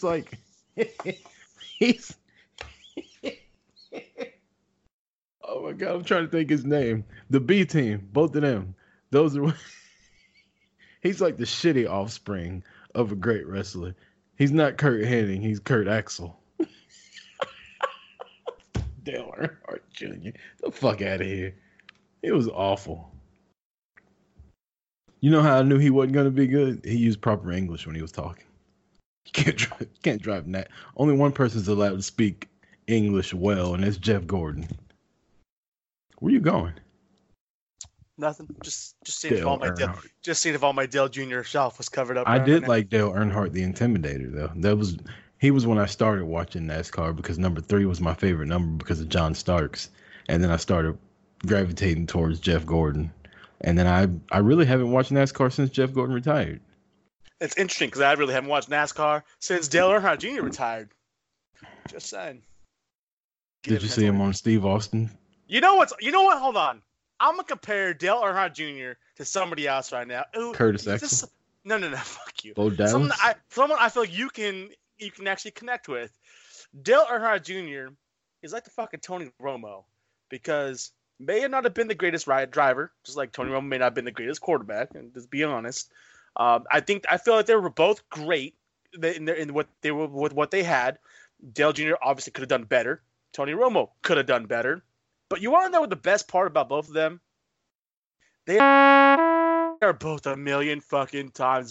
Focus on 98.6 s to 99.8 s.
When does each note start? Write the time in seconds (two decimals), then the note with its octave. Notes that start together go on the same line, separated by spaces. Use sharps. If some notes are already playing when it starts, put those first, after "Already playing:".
Already playing: C#4
99.17 E4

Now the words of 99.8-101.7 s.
are both a million fucking times